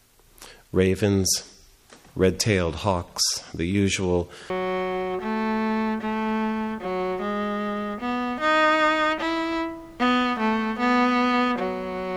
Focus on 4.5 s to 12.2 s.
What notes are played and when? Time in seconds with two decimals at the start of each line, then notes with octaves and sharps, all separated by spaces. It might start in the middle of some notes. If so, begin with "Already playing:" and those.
Already playing: F#3
5.22 A3
6.02 A3
6.81 F#3
7.22 G#3
8.01 B3
8.41 D#4
9.20 E4
10.00 B3
10.39 A3
10.79 B3
11.59 F#3